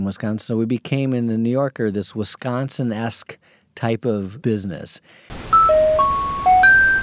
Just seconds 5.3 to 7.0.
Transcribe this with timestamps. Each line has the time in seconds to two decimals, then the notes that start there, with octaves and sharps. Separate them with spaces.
5.53 E6
5.69 D#5
5.99 C#6
6.46 F#5
6.63 G6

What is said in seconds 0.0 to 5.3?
Wisconsin. So we became in the New Yorker this Wisconsin esque type of business